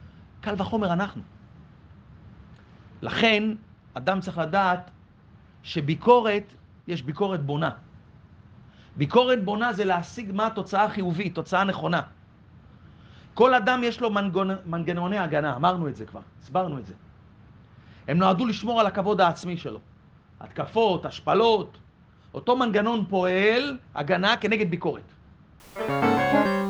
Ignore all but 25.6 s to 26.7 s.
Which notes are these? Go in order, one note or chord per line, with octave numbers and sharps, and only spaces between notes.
A#2 G3 A3
C#3 C#5 D5 F5
G#2 A#3 C#4 A4 F#5
C#2 C5 C#5
G#3 C#4 D4
G3 G6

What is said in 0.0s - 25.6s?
קל וחומר אנחנו. לכן, אדם צריך לדעת שביקורת, יש ביקורת בונה. ביקורת בונה זה להשיג מה התוצאה החיובית, תוצאה נכונה. כל אדם יש לו מנגון, מנגנוני הגנה, אמרנו את זה כבר, הסברנו את זה. הם נועדו לשמור על הכבוד העצמי שלו. התקפות, השפלות, אותו מנגנון פועל הגנה כנגד ביקורת.